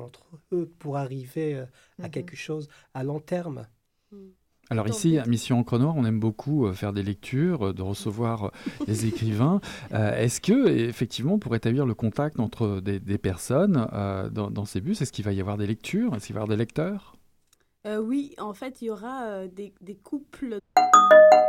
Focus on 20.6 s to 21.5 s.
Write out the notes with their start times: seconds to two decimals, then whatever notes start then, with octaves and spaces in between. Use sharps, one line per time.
20.77 F#5
20.93 D#6
21.11 D#5
21.32 F#5